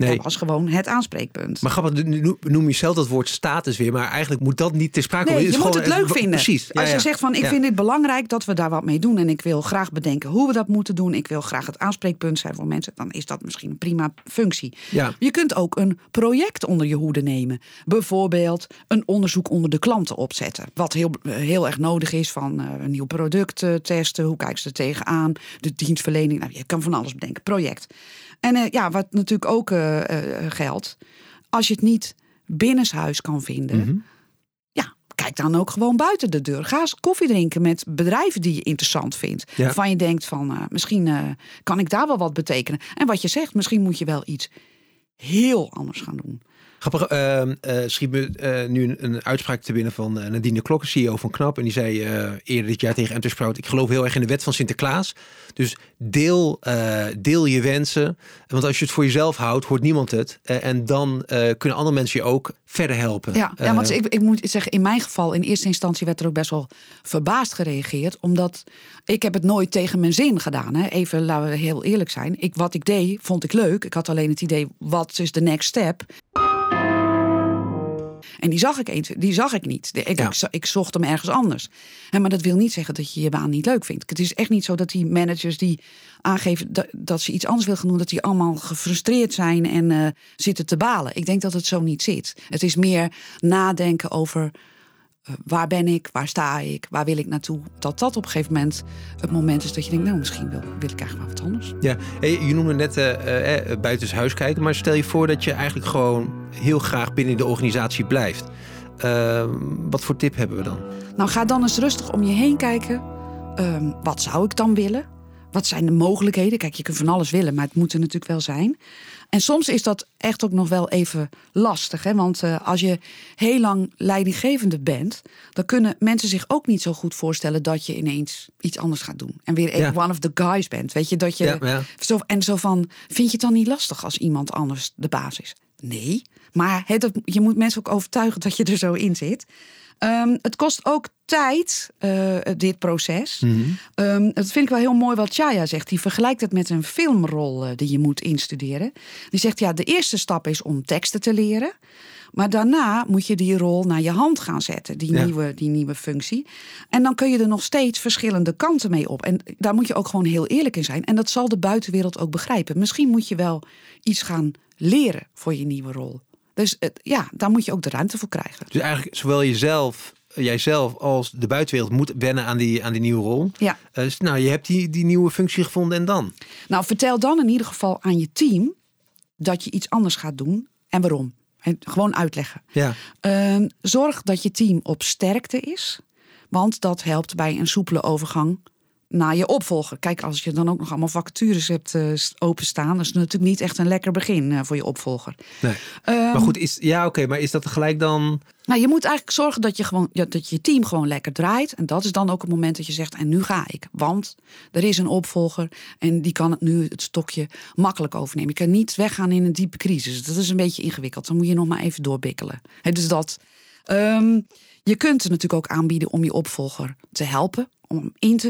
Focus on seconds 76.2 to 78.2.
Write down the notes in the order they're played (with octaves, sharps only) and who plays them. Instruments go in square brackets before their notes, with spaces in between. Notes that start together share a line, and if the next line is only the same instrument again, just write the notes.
[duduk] G4 [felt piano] D#6
[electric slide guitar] F2 G#2 F4 [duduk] E4
[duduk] D#3